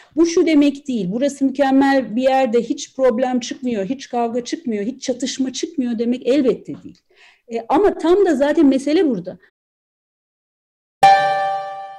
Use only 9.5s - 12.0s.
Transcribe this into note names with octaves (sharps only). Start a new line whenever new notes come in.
D5 G5